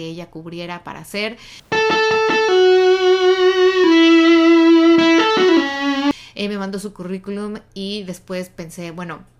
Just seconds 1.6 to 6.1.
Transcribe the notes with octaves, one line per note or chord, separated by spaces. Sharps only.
A4
A4
A4
A4
F#4
E4
E4
A4
F#4
E4
C#4